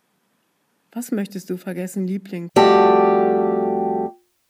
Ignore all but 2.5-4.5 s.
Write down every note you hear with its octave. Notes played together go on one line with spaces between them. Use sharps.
F2 G3 A3 F#4 G4 A5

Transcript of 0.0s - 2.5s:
Was möchtest du vergessen, Liebling?